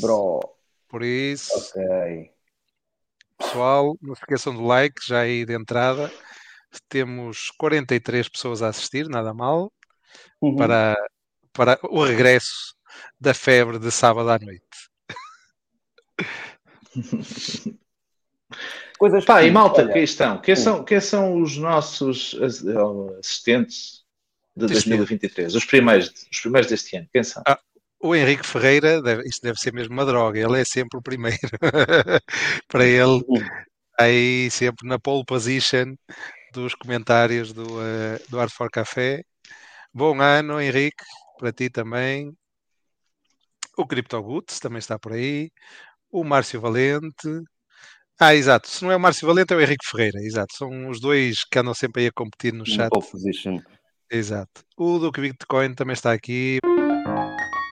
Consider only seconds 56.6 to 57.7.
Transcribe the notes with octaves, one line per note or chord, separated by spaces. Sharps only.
F4
D4
F5
G#1
G#5
A#6
C#6